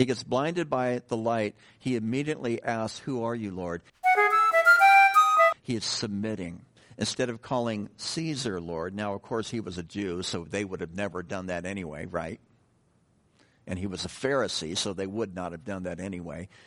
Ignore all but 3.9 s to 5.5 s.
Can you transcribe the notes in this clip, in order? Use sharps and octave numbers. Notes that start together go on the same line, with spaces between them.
F#5
G#4
E6
E5
F6
G5
D#6
E5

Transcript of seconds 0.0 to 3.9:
He gets blinded by the light. He immediately asks, Who are you, Lord?